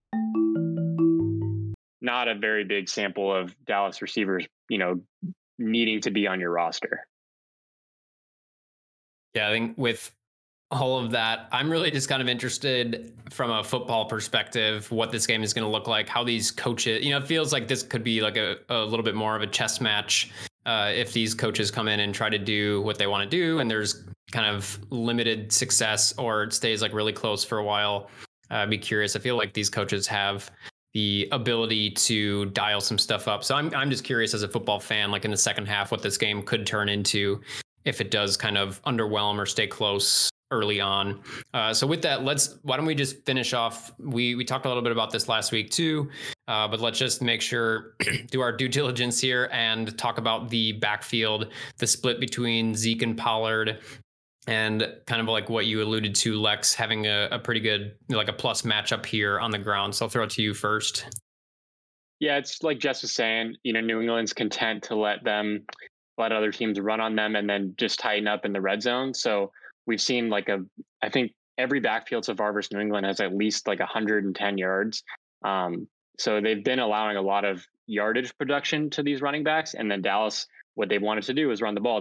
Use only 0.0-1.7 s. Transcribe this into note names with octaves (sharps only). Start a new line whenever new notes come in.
A3
E4
E3
E3
E4
G#2
G#2